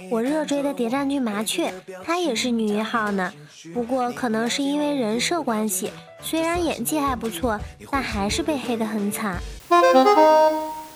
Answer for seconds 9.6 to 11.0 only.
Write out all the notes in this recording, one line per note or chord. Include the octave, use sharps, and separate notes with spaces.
F4
C5
C4
G#4
D#4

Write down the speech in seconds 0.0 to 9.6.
我热追的谍战剧《麻雀》，她也是女一号呢。不过可能是因为人设关系，虽然演技还不错，但还是被黑得很惨。